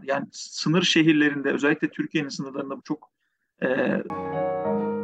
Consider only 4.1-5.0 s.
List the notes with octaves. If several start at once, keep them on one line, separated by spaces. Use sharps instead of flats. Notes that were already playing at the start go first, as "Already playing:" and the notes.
Already playing: F#2 D#3 G#5 C#6
G#5
D#3 C#5 F#5
G#2 A#4 D#5
A#4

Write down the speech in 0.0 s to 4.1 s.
Yani sınır şehirlerinde özellikle Türkiye'nin sınırlarında bu çok e,